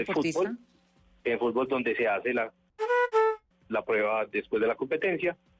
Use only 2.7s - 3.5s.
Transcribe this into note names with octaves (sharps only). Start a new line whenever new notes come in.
A4
B4
A4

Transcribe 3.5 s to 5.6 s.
la prueba después de la competencia,